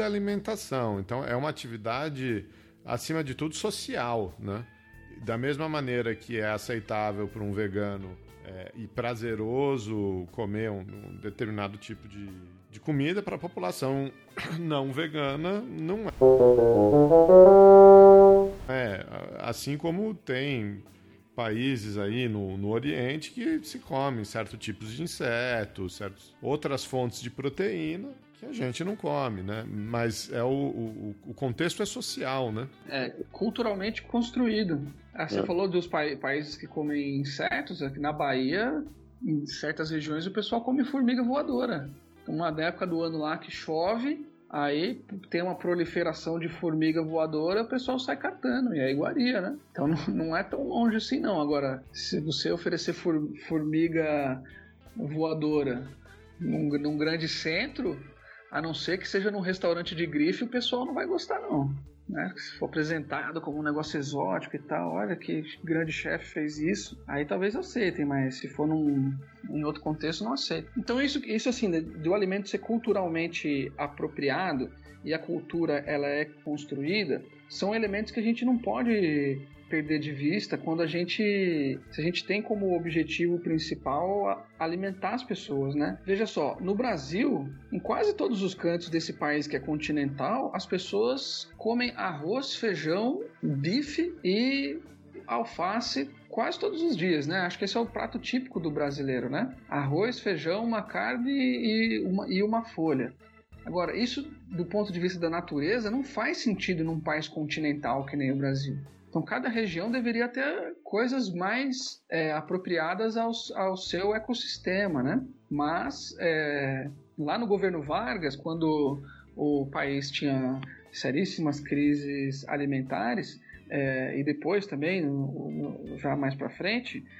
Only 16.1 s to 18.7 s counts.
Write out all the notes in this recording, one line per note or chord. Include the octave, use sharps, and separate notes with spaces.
C3
B2
A#2
G#2
D3
E3
F#3
G3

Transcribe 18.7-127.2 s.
é. Assim como tem países aí no, no Oriente que se comem certos tipos de insetos, certas outras fontes de proteína que a gente não come, né? Mas é o, o, o contexto é social, né? É culturalmente construído. Ah, você é. falou dos pa países que comem insetos, aqui na Bahia, em certas regiões o pessoal come formiga voadora. Uma época do ano lá que chove, Aí tem uma proliferação de formiga voadora, o pessoal sai catando, e é iguaria, né? Então não, é tão longe assim não. Agora, se você oferecer formiga voadora num, num grande centro, a não ser que seja num restaurante de grife, o pessoal não vai gostar não né? Se for apresentado como um negócio exótico e tal, olha que grande chefe fez isso, aí talvez aceitem, mas se for num, em outro contexto, não aceitem. Então isso, isso assim, do alimento ser culturalmente apropriado e a cultura ela é construída, são elementos que a gente não pode perder de vista quando a gente, se a gente tem como objetivo principal alimentar as pessoas, né? Veja só, no Brasil, em quase todos os cantos desse país que é continental, as pessoas comem arroz, feijão, bife e alface quase todos os dias, né? Acho que esse é o prato típico do brasileiro, né? Arroz, feijão, uma carne e uma, e uma folha. Agora, isso do ponto de vista da natureza não faz sentido num país continental que nem o Brasil. Então, cada região deveria ter coisas mais é, apropriadas ao, ao seu ecossistema, né? Mas, é, lá no governo Vargas, quando o país tinha seríssimas crises alimentares, é, e depois também, já mais para frente,